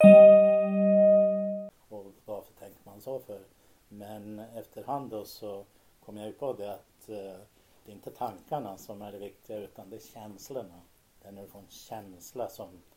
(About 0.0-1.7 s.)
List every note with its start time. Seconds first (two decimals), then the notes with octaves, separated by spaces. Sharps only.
0.01 G3 D#5